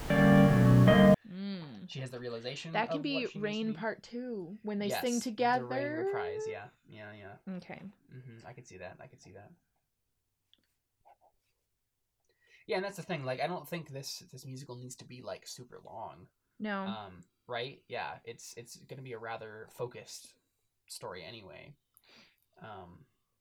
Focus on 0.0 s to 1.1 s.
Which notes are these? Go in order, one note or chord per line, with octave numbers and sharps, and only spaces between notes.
D3 G3 A#3 C#4 D5
B2 F#3 A3 C#4
D3 G3 A#3 D#5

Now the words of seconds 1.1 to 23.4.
Mm. she has the realization That can of be what she needs to Rain be. Part Two when they Yes, sing the together. rain reprise yeah yeah yeah Okay. hmm I could see that. I could see that. Yeah, and that's the thing. Like, I don't think this this musical needs to be like super long. No. Um, right? Yeah, it's it's going to be a rather focused story anyway. Um,